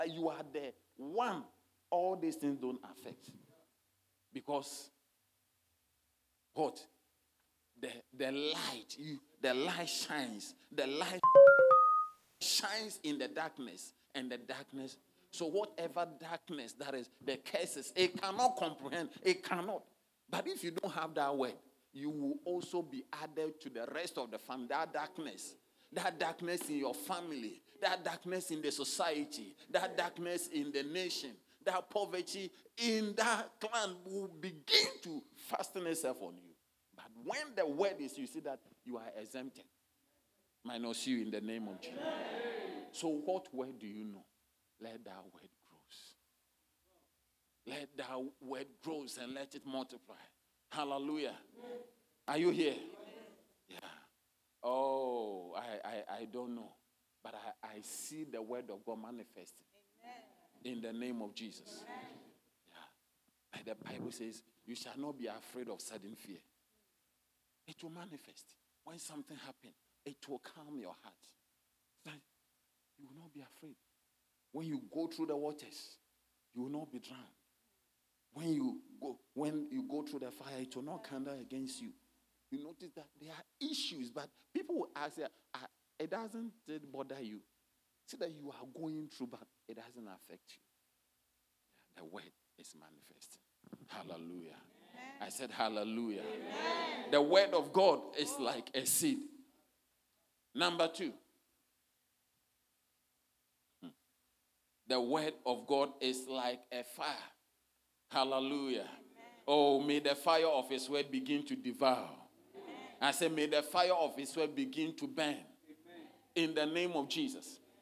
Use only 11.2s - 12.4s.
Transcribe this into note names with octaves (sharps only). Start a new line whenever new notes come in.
C6
C#5
F6
C5
D#6